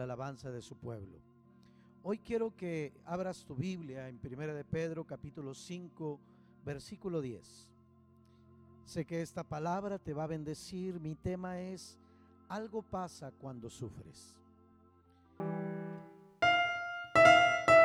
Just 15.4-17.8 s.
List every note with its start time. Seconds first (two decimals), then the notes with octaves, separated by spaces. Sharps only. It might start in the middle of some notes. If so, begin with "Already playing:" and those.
Already playing: E3 G3
16.42 F5
17.15 E5
17.25 F5
17.68 E5